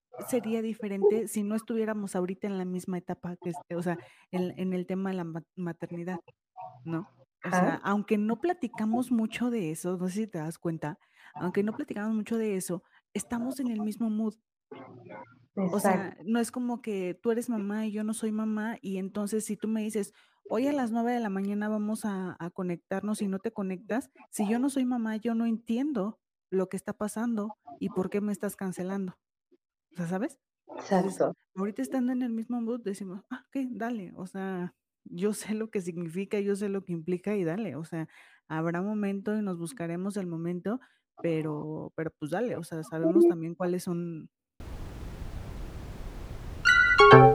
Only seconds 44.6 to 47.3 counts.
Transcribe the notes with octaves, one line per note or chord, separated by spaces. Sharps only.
F6 F#6 B6
G#4 C#6 F6
C3 A4 C#5 G5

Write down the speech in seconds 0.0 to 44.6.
sería diferente si no estuviéramos ahorita en la misma etapa, que, o sea, en, en el tema de la maternidad, ¿no? O sea, aunque no platicamos mucho de eso, no sé si te das cuenta, aunque no platicamos mucho de eso, estamos en el mismo mood. O sea, no es como que tú eres mamá y yo no soy mamá y entonces si tú me dices, hoy a las 9 de la mañana vamos a, a conectarnos y no te conectas, si yo no soy mamá, yo no entiendo lo que está pasando y por qué me estás cancelando. O sea, ¿sabes? Entonces, Exacto. ahorita estando en el mismo mood, decimos, ah, ok, dale, o sea, yo sé lo que significa, yo sé lo que implica y dale, o sea, habrá momento y nos buscaremos el momento, pero, pero pues dale, o sea, sabemos también cuáles son,